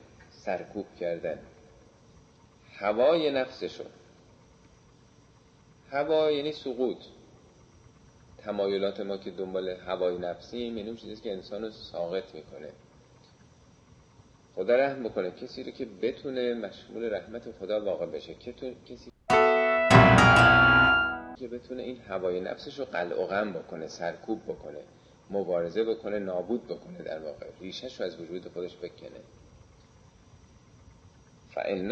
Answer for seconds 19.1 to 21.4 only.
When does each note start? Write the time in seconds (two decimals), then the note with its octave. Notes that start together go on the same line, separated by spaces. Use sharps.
19.30 B3 F#4 A4 E5
19.90 B1 F2 A#2 F#3 G3 E5
20.18 G#4 A#4 D#5 F6
20.36 B3 E4